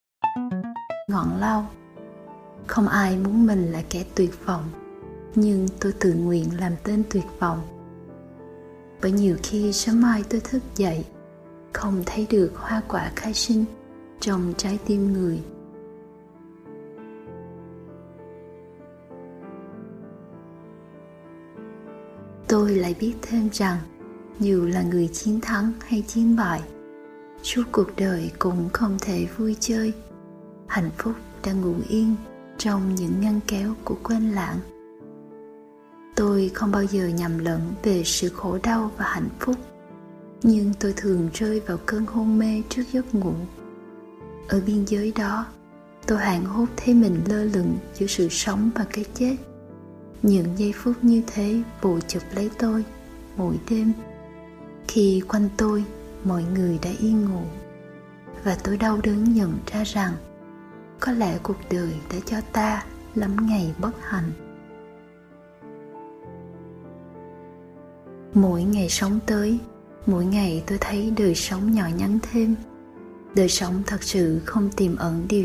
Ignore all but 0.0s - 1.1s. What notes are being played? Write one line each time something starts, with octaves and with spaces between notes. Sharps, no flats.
A5
B3
F#3
A#3
A#5
E5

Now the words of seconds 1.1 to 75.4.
ngọn lau. Không ai muốn mình là kẻ tuyệt vọng, nhưng tôi tự nguyện làm tên tuyệt vọng. Bởi nhiều khi sớm mai tôi thức dậy, không thấy được hoa quả khai sinh trong trái tim người. Tôi lại biết thêm rằng dù là người chiến thắng hay chiến bại, suốt cuộc đời cũng không thể vui chơi. Hạnh phúc đang ngủ yên trong những ngăn kéo của quên lãng. Tôi không bao giờ nhầm lẫn về sự khổ đau và hạnh phúc, nhưng tôi thường rơi vào cơn hôn mê trước giấc ngủ. Ở biên giới đó, tôi hoảng hốt thấy mình lơ lửng giữa sự sống và cái chết. Những giây phút như thế bù chụp lấy tôi mỗi đêm khi quanh tôi, mọi người đã yên ngủ. Và tôi đau đớn nhận ra rằng, có lẽ cuộc đời đã cho ta lắm ngày bất hạnh. Mỗi ngày sống tới, mỗi ngày tôi thấy đời sống nhỏ nhắn thêm. Đời sống thật sự không tiềm ẩn điều